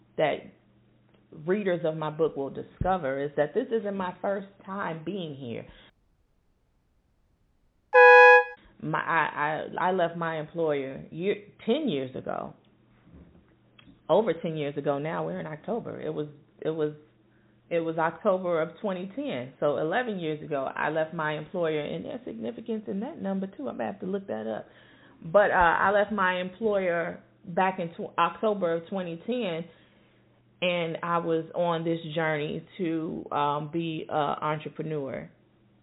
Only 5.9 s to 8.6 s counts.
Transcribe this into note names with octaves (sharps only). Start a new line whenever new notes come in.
B4 G#5